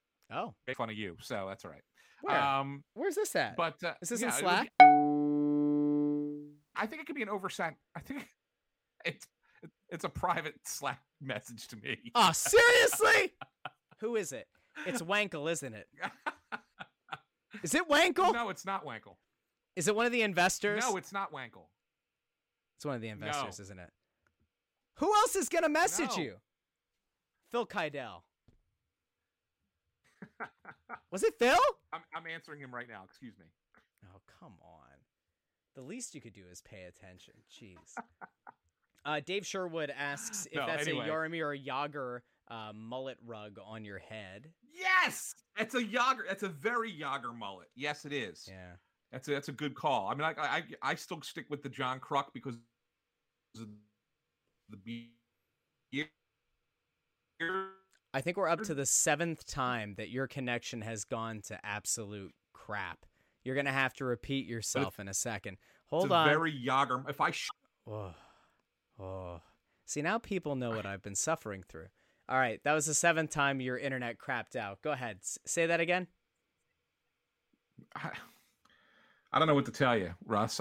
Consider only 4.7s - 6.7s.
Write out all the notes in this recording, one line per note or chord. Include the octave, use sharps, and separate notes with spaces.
D3 F#5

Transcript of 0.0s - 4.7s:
Oh, Make fun of you, so that's all right. where? Um, Where's this at? but uh, Is this in yeah, be- Slack?